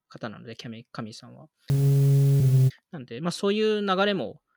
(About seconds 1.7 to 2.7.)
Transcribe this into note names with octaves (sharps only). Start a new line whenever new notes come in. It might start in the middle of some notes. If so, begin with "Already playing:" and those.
Already playing: C#3
C3